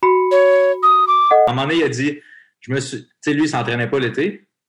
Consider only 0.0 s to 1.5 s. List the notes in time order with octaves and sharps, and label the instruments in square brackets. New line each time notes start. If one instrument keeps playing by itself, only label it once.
[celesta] F#4 B5 C#7
[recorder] C#5
D#6
D6
[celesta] A4 D#5 F#5